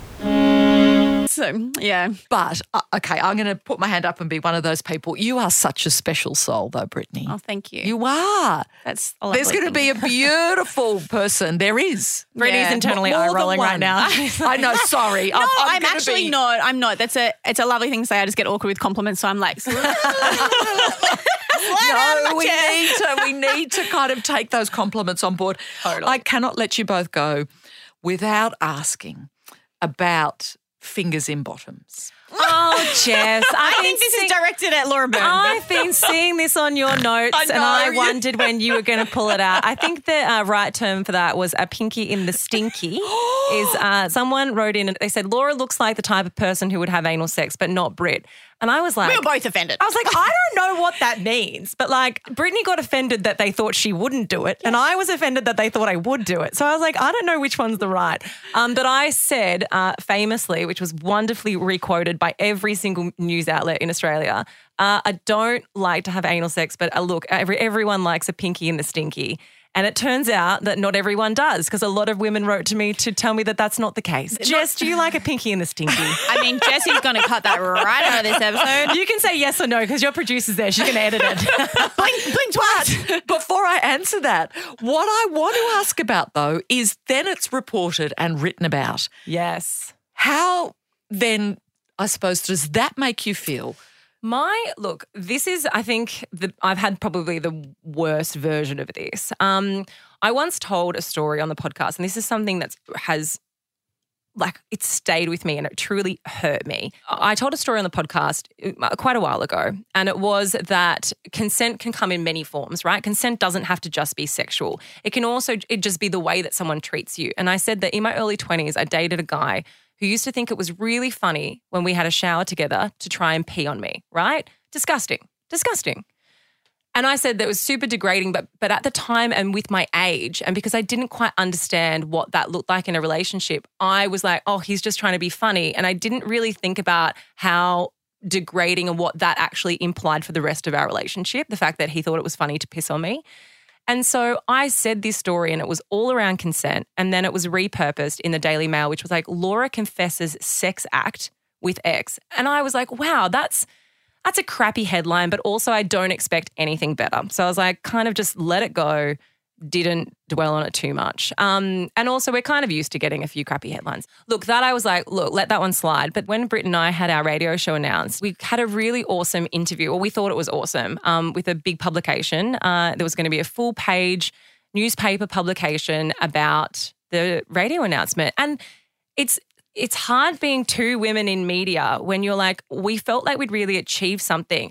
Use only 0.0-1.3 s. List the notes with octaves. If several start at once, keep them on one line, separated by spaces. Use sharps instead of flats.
G#3 C#4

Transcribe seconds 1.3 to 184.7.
So, yeah. But, uh, okay, I'm going to put my hand up and be one of those people. You are such a special soul, though, Brittany. Oh, thank you. You are. That's a There's going to thing. be a beautiful person. There is. Brittany's Yeah. internally More eye than rolling right one. now. I know. Sorry. No, I'm, gonna actually be- not. I'm not. That's a. It's a lovely thing to say. I just get awkward with compliments, so I'm like, No, we need to. We need to kind of take those compliments on board. I cannot let you both go without asking about fingers in bottoms. Oh, Jess. I think this is directed at Laura Byrne. I've been seeing this on your notes, I and I wondered when you were going to pull it out. I think the uh, right term for that was a pinky in the stinky. is uh, someone wrote in and they said Laura looks like the type of person who would have anal sex, but not Brit. And I was like, we were both offended. I was like, I don't know what that means, but like Brittany got offended that they thought she wouldn't do it, and I was offended that they thought I would do it. So I was like, I don't know which one's the right. Um, but I said uh, famously, which was wonderfully requoted by every single news outlet in Australia. Uh, I don't like to have anal sex, but uh, look, every, everyone likes a pinky in the stinky. And it turns out that not everyone does because a lot of women wrote to me to tell me that that's not the case. Jess, do you like a pinky in the stinky? I mean, Jesse's going to cut that right out of this episode. You can say yes or no because your producer's there. She can edit it. blink, blink twice. Before I answer that, what I want to ask about though is then it's reported and written about. yes. How then, I suppose, does that make you feel? My look, this is, I think, the, I've had probably the worst version of this. Um, I once told a story on the podcast, and this is something that has like it stayed with me and it truly hurt me. I told a story on the podcast uh, quite a while ago, and it was that consent can come in many forms, right? Consent doesn't have to just be sexual. It can also it just be the way that someone treats you. And I said that in my early 20s, I dated a guy who used to think it was really funny when we had a shower together to try and pee on me, right? Disgusting. Disgusting. And I said that was super degrading, but but at the time and with my age, and because I didn't quite understand what that looked like in a relationship, I was like, oh, he's just trying to be funny. And I didn't really think about how degrading and what that actually implied for the rest of our relationship. The fact that he thought it was funny to piss on me. And so I said this story and it was all around consent. And then it was repurposed in the Daily Mail, which was like Laura confesses sex act with ex. And I was like, wow, that's that's a crappy headline, but also I don't expect anything better. So I was like, kind of just let it go, didn't dwell on it too much. Um, and also, we're kind of used to getting a few crappy headlines. Look, that I was like, look, let that one slide. But when Britt and I had our radio show announced, we had a really awesome interview, or we thought it was awesome, um, with a big publication. Uh, there was going to be a full page newspaper publication about the radio announcement. And it's it's hard being two women in media when you're like, we felt like we'd really achieved something.